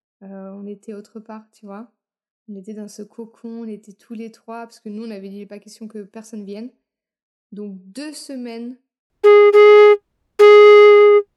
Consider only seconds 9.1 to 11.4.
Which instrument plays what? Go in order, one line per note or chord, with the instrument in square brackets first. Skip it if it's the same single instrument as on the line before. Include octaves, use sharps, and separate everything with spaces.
[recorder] G#4
G#4
G#4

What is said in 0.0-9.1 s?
Euh, on était autre part, tu vois. On était dans ce cocon, on était tous les trois, parce que nous, on avait dit, pas question que personne vienne. Donc, deux semaines.